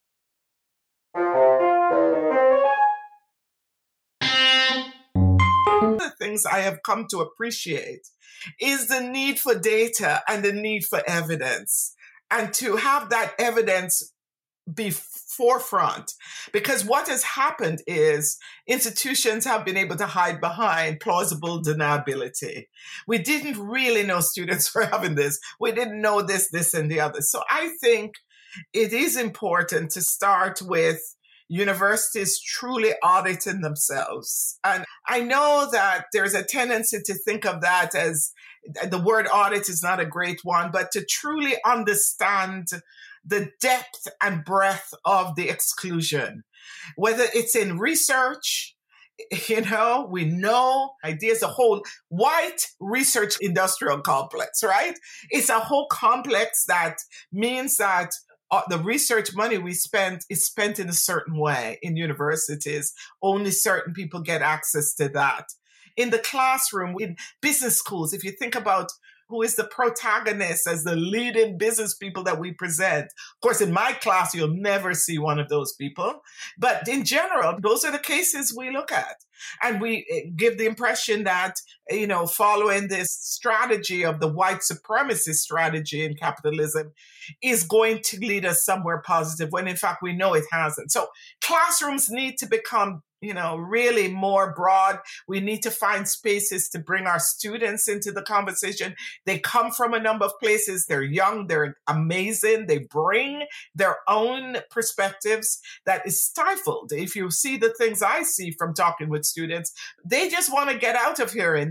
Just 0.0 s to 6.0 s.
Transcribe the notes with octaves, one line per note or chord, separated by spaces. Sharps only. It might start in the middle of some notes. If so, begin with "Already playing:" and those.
F3
C3
F4
E2
D#3
C4
C#5
G#5
C4
F#2
C6
G#4
A3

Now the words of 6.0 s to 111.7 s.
the things I have come to appreciate is the need for data and the need for evidence, and to have that evidence be forefront because what has happened is institutions have been able to hide behind plausible deniability. We didn't really know students were having this. We didn't know this, this, and the other. So I think it is important to start with universities truly auditing themselves. And I know that there's a tendency to think of that as the word audit is not a great one, but to truly understand the depth and breadth of the exclusion, whether it's in research, you know, we know ideas a whole white research industrial complex, right? It's a whole complex that means that uh, the research money we spend is spent in a certain way in universities. Only certain people get access to that. In the classroom, in business schools, if you think about who is the protagonist as the leading business people that we present. Of course, in my class, you'll never see one of those people. But in general, those are the cases we look at. And we eh, give the impression that, you know, following this strategy of the white supremacist strategy in capitalism is going to lead us somewhere positive when in fact we know it hasn't. So classrooms need to become you know, really more broad. We need to find spaces to bring our students into the conversation. They come from a number of places. They're young. They're amazing. They bring their own perspectives that is stifled. If you see the things I see from talking with students, they just want to get out of here in